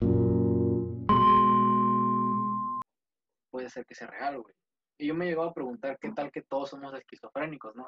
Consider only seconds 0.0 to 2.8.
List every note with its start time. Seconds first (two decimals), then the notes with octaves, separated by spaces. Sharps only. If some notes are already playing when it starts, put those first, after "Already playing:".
0.02 F#2 A#2
1.09 B2 G#3 C6